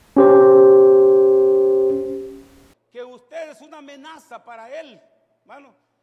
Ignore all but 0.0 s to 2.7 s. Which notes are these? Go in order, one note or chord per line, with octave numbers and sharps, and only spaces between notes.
C#4 G4 C5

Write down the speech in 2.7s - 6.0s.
que usted es una amenaza para él, hermano.